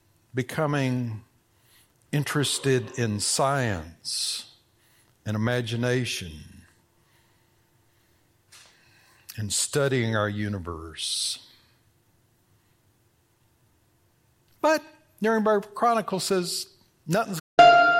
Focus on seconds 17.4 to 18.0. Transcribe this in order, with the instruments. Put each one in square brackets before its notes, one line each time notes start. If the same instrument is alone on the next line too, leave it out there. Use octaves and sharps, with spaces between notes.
[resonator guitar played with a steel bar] F5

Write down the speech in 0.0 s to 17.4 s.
becoming interested in science and imagination and studying our universe. But Nuremberg Chronicle says nothing's